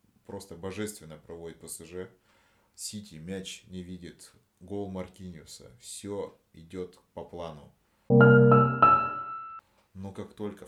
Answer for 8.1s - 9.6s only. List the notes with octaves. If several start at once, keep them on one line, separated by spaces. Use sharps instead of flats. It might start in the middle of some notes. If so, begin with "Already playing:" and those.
Already playing: C3 G3 A#3
F6
E6
E6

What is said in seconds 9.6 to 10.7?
Но как только